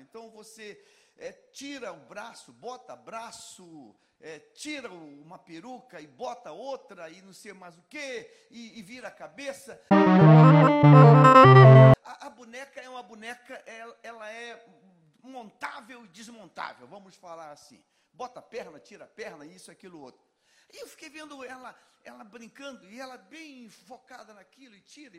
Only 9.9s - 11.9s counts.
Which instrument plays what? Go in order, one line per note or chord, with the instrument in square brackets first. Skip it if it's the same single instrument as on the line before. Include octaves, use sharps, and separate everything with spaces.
[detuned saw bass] G3 [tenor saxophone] D#4
[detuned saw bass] F#3
[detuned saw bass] D#3 [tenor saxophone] G3
[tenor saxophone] A3
A#3
C4
D4
C4
D4
[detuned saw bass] D3 [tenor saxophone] D4
[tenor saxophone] C4
A#3
C4
C4
C4
[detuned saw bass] C3 [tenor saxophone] G4
[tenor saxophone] G4
A3
A3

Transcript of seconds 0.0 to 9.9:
Então você é, tira o braço, bota braço, é, tira uma peruca e bota outra e não sei mais o que, e, e, vira a cabeça.